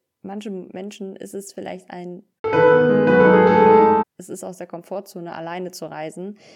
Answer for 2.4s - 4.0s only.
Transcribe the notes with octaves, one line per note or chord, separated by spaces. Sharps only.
A4
D#3 B4
B3
G#3
F#3 B4
D#4 A4
G#4
A3 A4
G#3
D#4